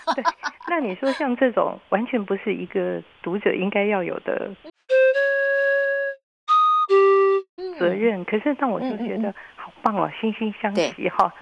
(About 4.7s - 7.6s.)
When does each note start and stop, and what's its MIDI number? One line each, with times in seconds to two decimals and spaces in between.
4.89 5.12 72
5.13 6.09 73
6.48 6.83 87
6.88 7.36 67